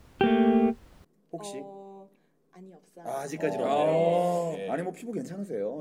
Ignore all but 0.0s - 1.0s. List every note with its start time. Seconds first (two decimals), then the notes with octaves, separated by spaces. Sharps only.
0.21 G4
0.24 A#3
0.26 A3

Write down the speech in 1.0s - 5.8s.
혹시? 어, 아니 없어요. 아, 아직까지는 어. 없네요. 예. 아니 뭐 피부 괜찮으세요.